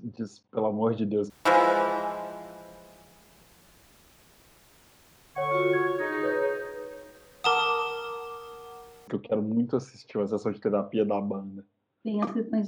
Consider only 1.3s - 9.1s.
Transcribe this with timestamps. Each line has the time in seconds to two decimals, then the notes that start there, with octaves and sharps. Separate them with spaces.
1.45 E3 F3 G#3
5.36 D3 C#5 F#5 C#6
5.51 F4 F#4
5.73 C#5 G#6
5.99 D#4 G#4
6.23 B4 C#5 G6
7.44 A#4 F#5 A5 A#5 D6 D#6